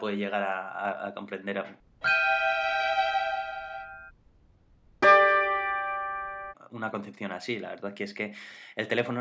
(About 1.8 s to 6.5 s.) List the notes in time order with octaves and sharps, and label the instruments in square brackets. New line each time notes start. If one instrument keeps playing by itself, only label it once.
[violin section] E5 G5 [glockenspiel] F6 G6 D#7
[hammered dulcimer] G4 D5